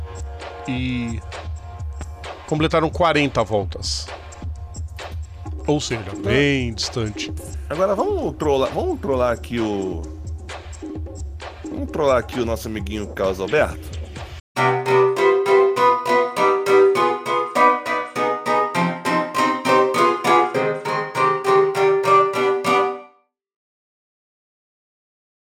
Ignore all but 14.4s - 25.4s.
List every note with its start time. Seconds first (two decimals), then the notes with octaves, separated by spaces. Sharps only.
14.56 C3 G3 B3 D4
14.86 C3 G3 B3 D4
15.16 G3 B3 F4 C5
15.46 G3 B3 F4 C5
15.76 B3 F4 B4
16.06 B3 F4 B4
16.36 G3 B3 D#4
16.66 G3 B3 D#4
16.95 B3 F4 G#4
17.26 B3 F4 G#4
17.55 B3 D#4 B4 D5
17.86 B3 D#4 B4 D5
18.16 B3 D#4 G#4
18.46 B3 D#4 G#4
18.75 F3 C4 D#4
19.05 F3 C4 D#4
19.35 C4 D#4 G4 C5
19.65 C4 D#4 G4 C5
19.94 B3 D4 F4 G#4
20.24 B3 D4 F4 G#4
20.54 D#3 G#3 C4
20.85 D#3 G#3 C4
21.15 D#3 G#3 C4 G4
21.44 D#3 G#3 C4 G4
21.75 D#3 G3 D4
22.04 D#3 G3 D4
22.33 G3 B3 D4
22.64 G3 B3 D4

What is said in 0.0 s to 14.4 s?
e completaram 40 voltas. Ou seja, bem distante. Agora vamos trollar, vamos trollar aqui o. Vamos trollar aqui o nosso amiguinho Carlos Alberto.